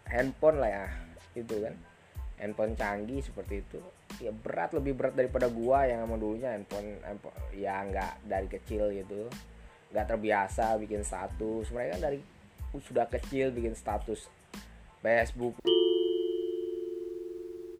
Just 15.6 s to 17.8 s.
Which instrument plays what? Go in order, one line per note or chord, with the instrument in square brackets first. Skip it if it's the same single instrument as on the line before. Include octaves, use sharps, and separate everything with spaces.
[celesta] F4 F#4 A4 F#7 G7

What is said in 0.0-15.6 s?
handphone lah ya itu kan. Handphone canggih seperti itu. Ya berat lebih berat daripada gua yang emang dulunya handphone, handphone ya nggak dari kecil gitu. Nggak terbiasa bikin status. Mereka kan dari sudah kecil bikin status Facebook